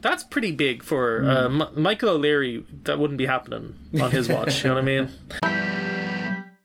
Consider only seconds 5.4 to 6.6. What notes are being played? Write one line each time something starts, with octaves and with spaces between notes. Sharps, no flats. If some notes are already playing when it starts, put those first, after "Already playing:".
F3 G3 B3 E4 G6 B6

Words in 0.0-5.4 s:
That's pretty big for uh, M- Michael O'Leary. That wouldn't be happening on his watch. you know what I mean?